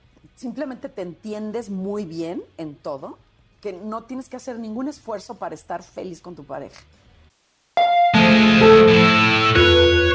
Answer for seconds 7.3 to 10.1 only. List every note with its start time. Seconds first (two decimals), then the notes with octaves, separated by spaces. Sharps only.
7.77 F5
8.14 F3 G#3 A3 F4
8.61 A4
8.88 A2 E4
9.56 E2 F4 B4 C#5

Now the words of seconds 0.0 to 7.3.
simplemente te entiendes muy bien en todo, que no tienes que hacer ningún esfuerzo para estar feliz con tu pareja.